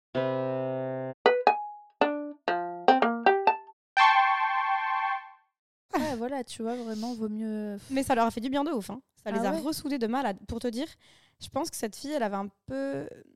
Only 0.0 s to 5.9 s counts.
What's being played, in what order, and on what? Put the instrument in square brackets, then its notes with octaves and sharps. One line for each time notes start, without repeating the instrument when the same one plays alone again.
[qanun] C3 B4
[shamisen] B4
G#5
D4
F3
C4
A#3
G4
A5
[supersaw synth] G5 A5 C6 C#6